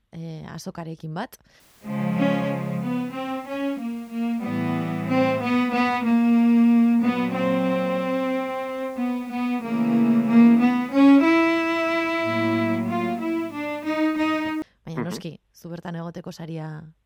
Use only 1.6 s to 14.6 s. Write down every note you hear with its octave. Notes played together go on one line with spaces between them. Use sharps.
C#3 F3 G#3
C#4
B3
C4
C#4
A#3
A#3
A2 E3 G3 B3
C4
B3
B3
A#3
A#2 F#3 A#3 B3
C4
B3
B3
C#3 E3 A3 A#3
A#3
B3
C#4
E4
A2 F#3 A#3
F4
E4
D4
D#4
D#4